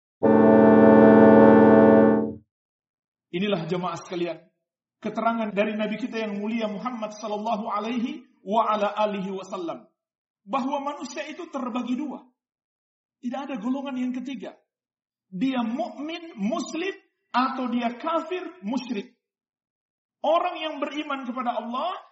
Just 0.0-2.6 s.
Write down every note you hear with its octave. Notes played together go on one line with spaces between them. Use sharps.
F#2 A2 C3 A3 D4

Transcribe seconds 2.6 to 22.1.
Inilah jemaah sekalian, keterangan dari Nabi kita yang mulia Muhammad sallallahu alaihi wa ala alihi wasallam bahwa manusia itu terbagi dua. Tidak ada golongan yang ketiga. Dia mukmin, muslim atau dia kafir, musyrik. Orang yang beriman kepada Allah